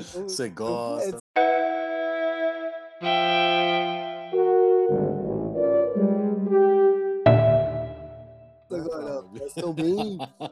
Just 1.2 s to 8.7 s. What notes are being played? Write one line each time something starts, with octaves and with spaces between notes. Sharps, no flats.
E4 B4 F#5
F3 E5 G5
F#4 A#4
G#1 D2 G3
A1
C#4 F4 A#4 B4 C#5 D5
G3 G#3
G4
D#2 A#2 D3 E5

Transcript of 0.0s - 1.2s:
Você gosta.